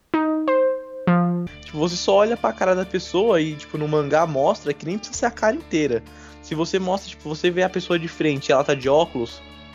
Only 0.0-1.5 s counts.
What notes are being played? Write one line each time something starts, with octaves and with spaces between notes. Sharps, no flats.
D#4
C5
F3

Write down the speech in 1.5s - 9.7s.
Tipo, você só olha pra cara da pessoa e, tipo, no mangá mostra que nem precisa ser a cara inteira. Se você mostra, tipo, você vê a pessoa de frente e ela tá de óculos,